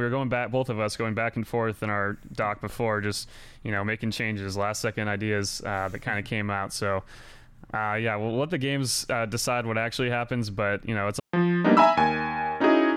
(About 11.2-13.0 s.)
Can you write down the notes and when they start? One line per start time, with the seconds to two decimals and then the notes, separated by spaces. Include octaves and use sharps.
11.33 F3
11.64 G3 A#3 B3 D4 D#4
11.77 E5 G#5 A#5 B5 E6
11.97 D#2 G#5
12.60 C#4 D#4 E4 F#4 G#4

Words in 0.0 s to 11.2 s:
We were going back, both of us going back and forth in our doc before, just, you know, making changes, last second ideas uh, that kind of came out. So, uh, yeah, we'll let the games uh, decide what actually happens, but you know it's